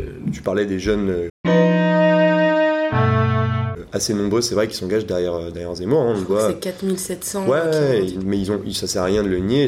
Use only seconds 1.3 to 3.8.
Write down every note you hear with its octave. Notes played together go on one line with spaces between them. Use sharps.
F3 D4 D#4 B4
G2 B2 A3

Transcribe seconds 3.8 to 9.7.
assez nombreux, c'est vrai, qui s'engagent derrière, derrière Zemmour. Hein, c'est 4700. Ouais, mais ils ont, ça sert à rien de le nier.